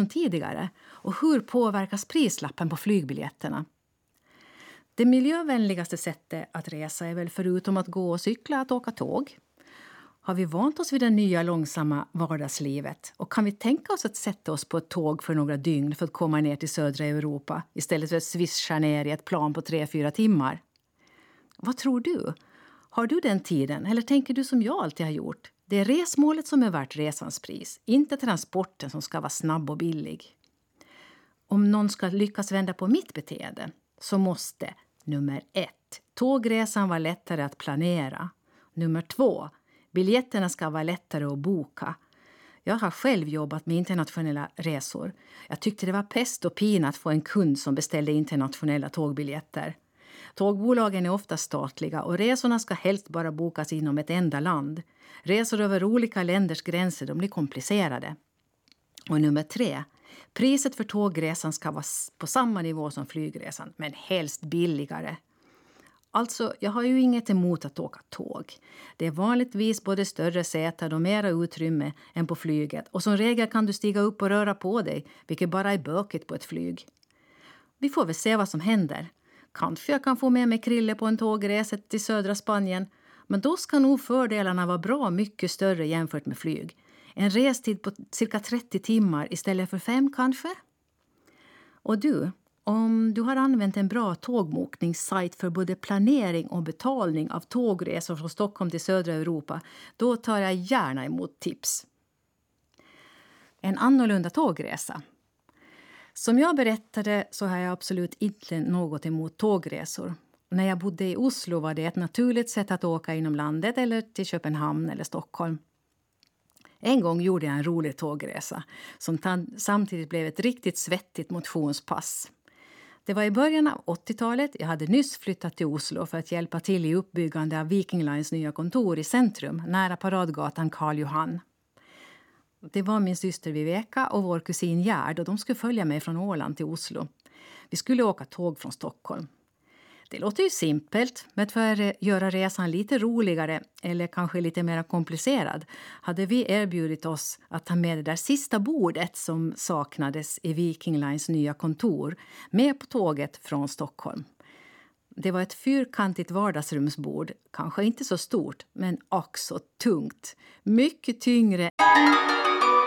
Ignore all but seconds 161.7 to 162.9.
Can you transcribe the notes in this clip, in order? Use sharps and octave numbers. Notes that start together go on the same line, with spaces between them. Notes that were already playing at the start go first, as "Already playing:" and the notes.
D#4 G#4 B5
D4 A#5
F6
F#4 D#6
D4 F6
F#4 D#6
B3 D6